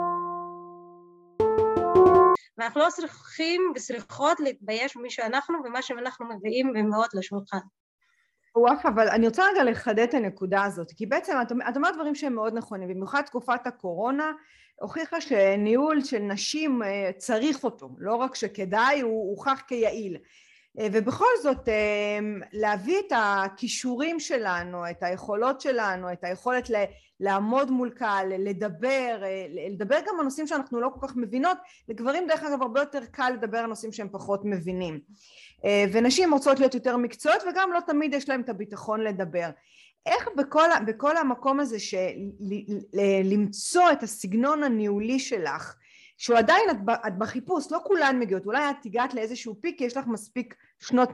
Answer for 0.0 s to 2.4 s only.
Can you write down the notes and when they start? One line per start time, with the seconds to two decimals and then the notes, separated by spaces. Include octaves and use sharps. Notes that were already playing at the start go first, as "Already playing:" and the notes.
Already playing: F4
1.40 A4
1.58 A4
1.77 F4
1.95 F#4
2.06 F4
2.15 F#4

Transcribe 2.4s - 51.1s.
ואנחנו לא צריכים וצריכות להתבייש במי שאנחנו ומה שאנחנו מביאים במאות לשולחן. וואף, אבל אני רוצה רגע לחדד את הנקודה הזאת, כי בעצם את, את אומרת דברים שהם מאוד נכונים, במיוחד תקופת הקורונה הוכיחה שניהול של נשים אה, צריך אותו, לא רק שכדאי, הוא הוכח כיעיל. אה, ובכל זאת אה, להביא את הכישורים שלנו, את היכולות שלנו, את היכולת לעמוד מול קהל, לדבר, לדבר גם על נושאים שאנחנו לא כל כך מבינות, לגברים דרך אגב הרבה יותר קל לדבר על נושאים שהם פחות מבינים. ונשים רוצות להיות יותר מקצועיות וגם לא תמיד יש להם את הביטחון לדבר. איך בכל, בכל המקום הזה של למצוא את הסגנון הניהולי שלך שהוא עדיין את, את בחיפוש, לא כולן מגיעות, אולי את הגעת לאיזשהו פיק כי יש לך מספיק שנות